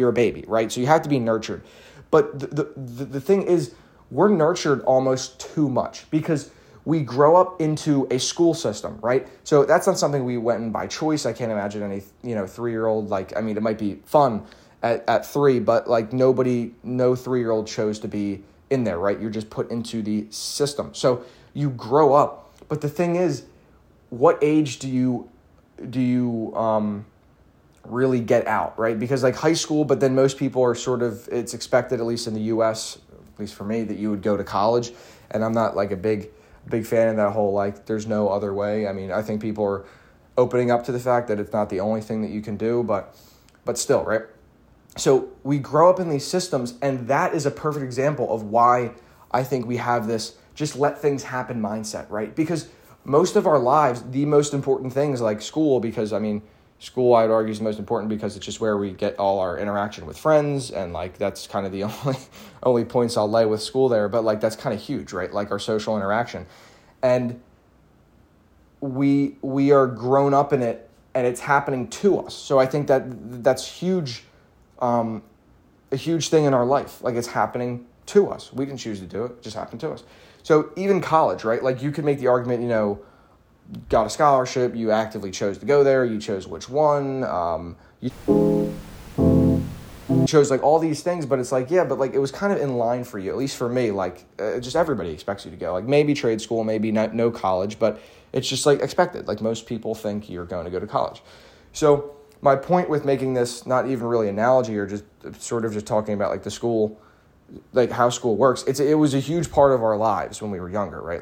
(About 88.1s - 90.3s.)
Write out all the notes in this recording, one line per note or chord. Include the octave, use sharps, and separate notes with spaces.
E3 G#3 D4 G#4 C5
F2 C3 E3 A3 C4
C3 E3